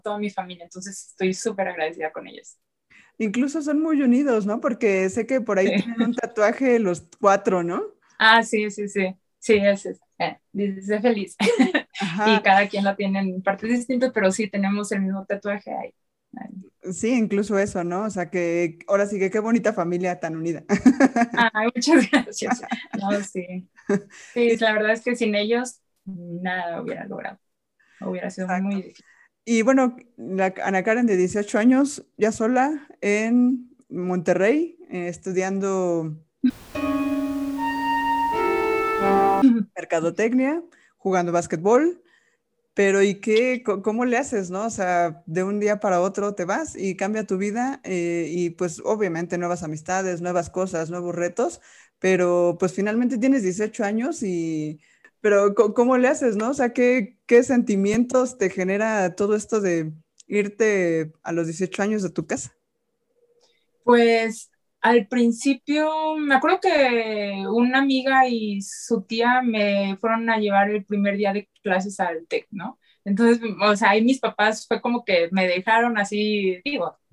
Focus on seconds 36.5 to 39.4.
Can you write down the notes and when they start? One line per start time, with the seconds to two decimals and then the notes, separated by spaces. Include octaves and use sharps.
36.75 C#4 D4 D#5
37.59 A#5
38.33 E4 F4 G4 A4
39.01 G3 C4 E4